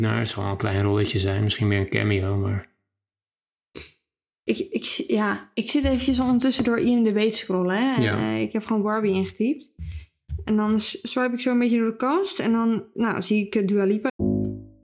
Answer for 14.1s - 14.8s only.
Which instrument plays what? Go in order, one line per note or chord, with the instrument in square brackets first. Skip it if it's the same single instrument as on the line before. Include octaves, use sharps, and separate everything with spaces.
[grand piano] G#1